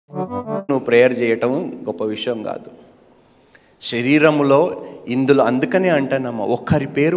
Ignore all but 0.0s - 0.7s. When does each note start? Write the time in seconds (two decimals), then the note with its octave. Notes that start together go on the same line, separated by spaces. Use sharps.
0.11 D3 F#3
0.28 G2 B3
0.45 D3 G3 A3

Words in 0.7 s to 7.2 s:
నువ్వు ప్రేయర్ చేయటం గొప్ప విషయం కాదు. శరీరములో ఇందులో అందుకనే అంటానమ్మా ఒకరి పేరు